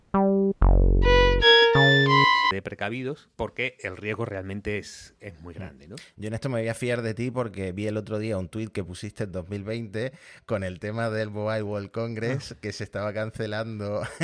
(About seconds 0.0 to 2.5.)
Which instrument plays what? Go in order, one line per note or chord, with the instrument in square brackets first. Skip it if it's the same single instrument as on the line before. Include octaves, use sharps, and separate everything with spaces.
[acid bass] G3
F#1
[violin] B4
A#4 G#6
[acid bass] C#3 [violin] A6
[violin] B5 C6